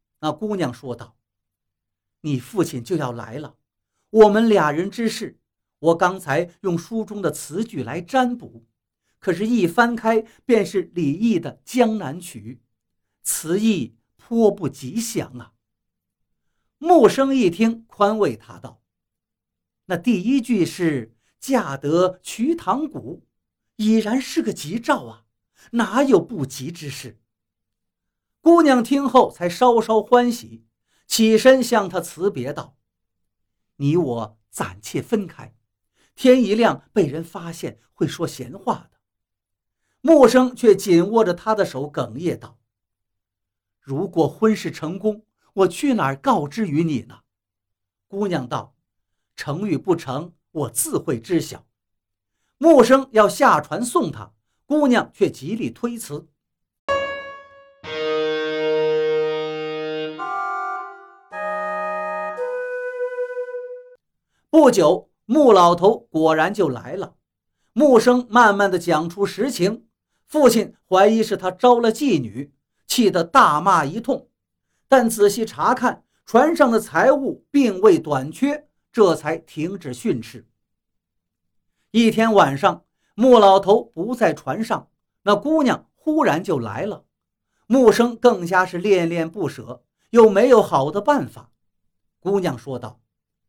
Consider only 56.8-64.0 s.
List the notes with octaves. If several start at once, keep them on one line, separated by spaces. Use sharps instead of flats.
C#5
D#3 A#4
F4 G4 F#5 F6
F#3 D#5 G#5
B4